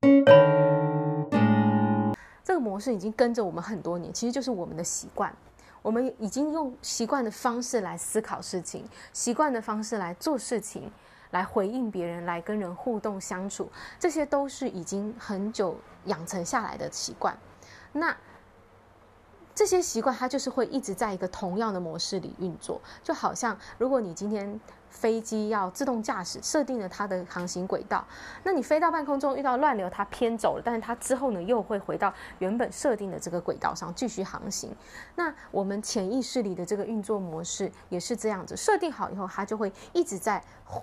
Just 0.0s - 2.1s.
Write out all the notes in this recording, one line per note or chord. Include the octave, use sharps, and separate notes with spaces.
C#4
D3 D#3 C#5 B5
A2 G#3 D4